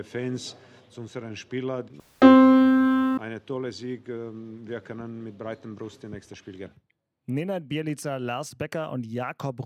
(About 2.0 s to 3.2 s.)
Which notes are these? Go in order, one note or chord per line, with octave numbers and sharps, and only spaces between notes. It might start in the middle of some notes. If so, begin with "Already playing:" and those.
C4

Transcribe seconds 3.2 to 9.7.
Eine tolle Sieg. Äh, wir können mit breiter Brust in nächstes Spiel gehen. Nenad Bielica, Lars Becker und Jakob